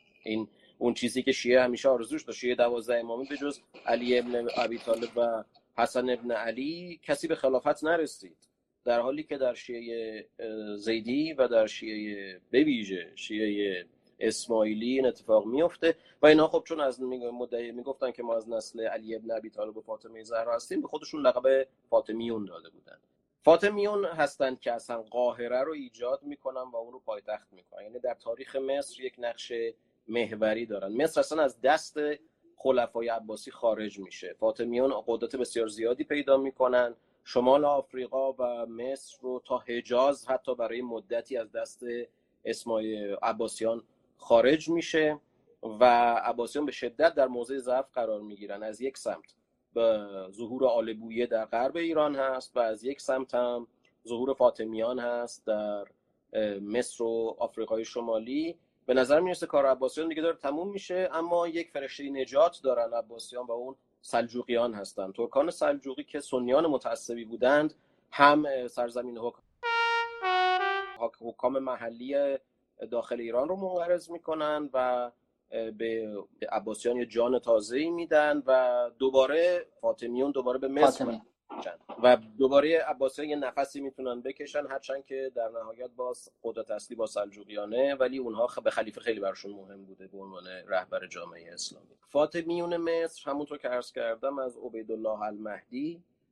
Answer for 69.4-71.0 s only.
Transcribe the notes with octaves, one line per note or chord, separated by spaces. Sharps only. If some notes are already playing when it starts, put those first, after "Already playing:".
A#4
F#4
G4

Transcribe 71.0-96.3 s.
حکام محلی داخل ایران رو منقرض می‌کنن و به عباسیان یه جان تازه میدن و دوباره فاطمیون دوباره به مصر و دوباره عباسیان یه نفسی می‌تونن بکشن هرچند که در نهایت باز قدرت اصلی با سلجوقیانه ولی اونها به خلیفه خیلی برشون مهم بوده به عنوان رهبر جامعه اسلامی. فاطمیون مصر همونطور که عرض کردم از عبیدالله المهدی